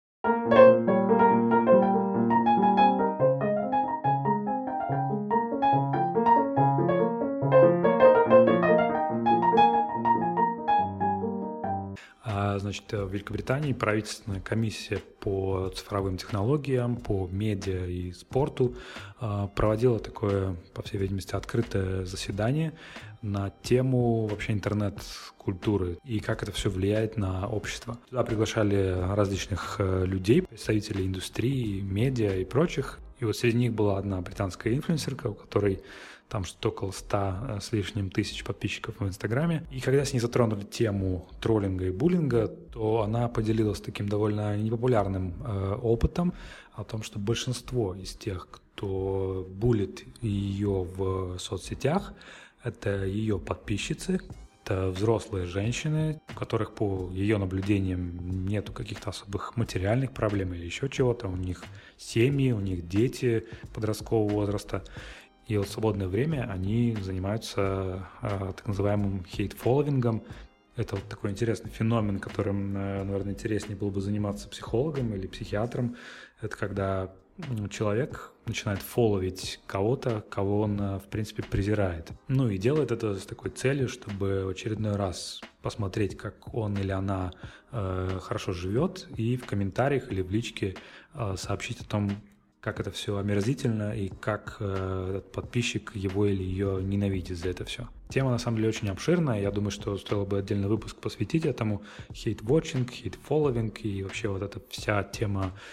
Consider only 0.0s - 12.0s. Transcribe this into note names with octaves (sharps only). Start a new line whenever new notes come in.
A#3 A#4
A#2
C#5
C5
A#2
G3 C#5
A#3
A#4
A#2
A#2 A#4
C5
G3
G5
A#3
A#2
A#5
A#2
G#5
G3
G#5
C4 G#5
D#4 A#4
C#3 C5
G#3 D#5
F5
C4
G#5
D#4 A#5
C#3 G#5
G#3 A#5
C4 G#5
D#4 G5
F5
C#3 G5
G#3
A#3 A#5
C#4
G#5
C#3
F3 G5
A#3
A#5
C#4
C#3 G#5
F3
C#5
A#3
C#4
C#3
C5
F3
A#3 C#5
C5
D#4
A#4
A#2 C5
F3 C#5
D#5
A#3
F5
D#4
G5
A#2
G#5
F3
A#5
A#3
G#5
D#4 G#5
A#5
A#2
A#5
F3
G#5
A#3 A#5
D#4
G#5
G2
G3 G#5
A#3
D#4
G2 G5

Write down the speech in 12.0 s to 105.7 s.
значит, в Великобритании правительственная комиссия по цифровым технологиям, по медиа и спорту а, проводила такое, по всей видимости, открытое заседание на тему вообще интернет-культуры и как это все влияет на общество. Туда приглашали различных э, людей, представителей индустрии, медиа и прочих. И вот среди них была одна британская инфлюенсерка, у которой там что-то около 100 э, с лишним тысяч подписчиков в Инстаграме. И когда с ней затронули тему троллинга и буллинга, то она поделилась таким довольно непопулярным э, опытом о том, что большинство из тех, кто булит ее в соцсетях, это ее подписчицы, это взрослые женщины, у которых по ее наблюдениям нету каких-то особых материальных проблем или еще чего-то. У них семьи, у них дети подросткового возраста. И вот в свободное время они занимаются э, так называемым hate-following ом. Это вот такой интересный феномен, которым, э, наверное, интереснее было бы заниматься психологом или психиатром. Это когда человек начинает фолловить кого-то, кого он, э, в принципе, презирает. Ну и делает это с такой целью, чтобы в очередной раз посмотреть, как он или она э, хорошо живет, и в комментариях или в личке э, сообщить о том, как это все омерзительно и как э, подписчик его или ее ненавидит за это все. Тема на самом деле очень обширная, я думаю, что стоило бы отдельный выпуск посвятить этому. Hate-watching, hate-following и вообще вот эта вся тема